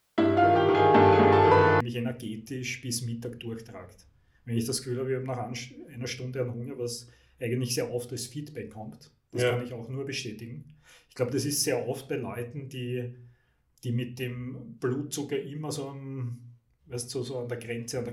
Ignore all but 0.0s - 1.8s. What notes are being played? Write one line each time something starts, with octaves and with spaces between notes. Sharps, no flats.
G2 E4 E5
F4 F5
D#3
G4 G5
D#3
G#4 G#5
G2 A4 A5
G#4 G#5
G2
A4 A5
D#3
B4 B5